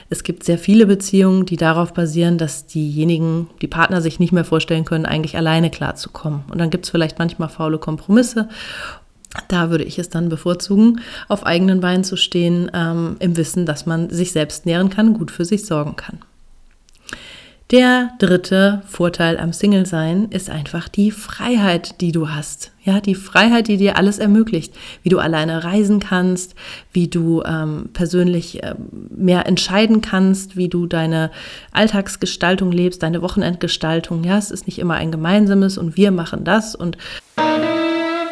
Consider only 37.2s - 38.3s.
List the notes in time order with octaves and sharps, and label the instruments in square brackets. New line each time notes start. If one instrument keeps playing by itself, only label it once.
[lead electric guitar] A#3 D5 [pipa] D#4
[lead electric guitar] E4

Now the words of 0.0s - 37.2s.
es gibt sehr viele Beziehungen, die darauf basieren, dass diejenigen, die Partner sich nicht mehr vorstellen können, eigentlich alleine klarzukommen. Und dann gibt es vielleicht manchmal faule Kompromisse da würde ich es dann bevorzugen, auf eigenen Beinen zu stehen, ähm, im Wissen, dass man sich selbst nähren kann, gut für sich sorgen kann. Der dritte Vorteil am Single-Sein ist einfach die Freiheit, die du hast. Ja, die Freiheit, die dir alles ermöglicht, wie du alleine reisen kannst, wie du ähm, persönlich äh, mehr entscheiden kannst, wie du deine Alltagsgestaltung lebst, deine Wochenendgestaltung. Ja, es ist nicht immer ein gemeinsames und wir machen das und